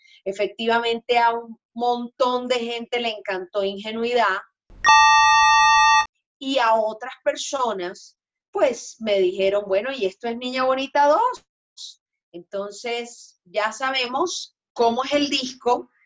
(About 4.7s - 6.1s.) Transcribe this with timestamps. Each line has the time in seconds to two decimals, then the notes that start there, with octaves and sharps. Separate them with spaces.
4.85 A5 D6 A#6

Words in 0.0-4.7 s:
Efectivamente, a un montón de gente le encantó Ingenuidad